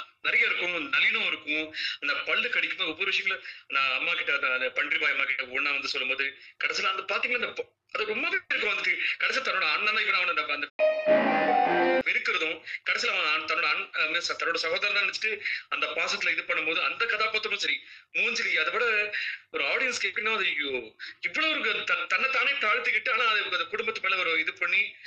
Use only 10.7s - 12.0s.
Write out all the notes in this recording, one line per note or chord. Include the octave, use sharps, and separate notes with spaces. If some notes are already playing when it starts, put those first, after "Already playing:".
D#5
E2 A2
B4 G5
F#5
F2 F3
C4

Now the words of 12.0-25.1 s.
வெறுக்கிறதும் கடைசியில அவன் அண்ணன் தன்னோட அண் தன்னோட சகோதரன் நினைச்சிட்டு அந்த பாசத்துல இது பண்ணும்போது அந்த கதாபாத்திரமும் சரி மூஞ்சிரி அதை விட ஒரு ஆடியன்ஸ்க்கு எப்படின்னா அது ஐயோ இவ்வளவு ஒரு த- தன்னை தானே தாழ்த்திக்கிட்டு ஆனா அது அந்த குடும்பத்து மேல ஒரு இது பண்ணி